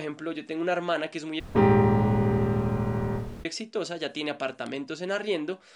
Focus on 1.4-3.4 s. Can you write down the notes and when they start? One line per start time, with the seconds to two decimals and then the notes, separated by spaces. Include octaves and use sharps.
1.55 D#1 G#2 G4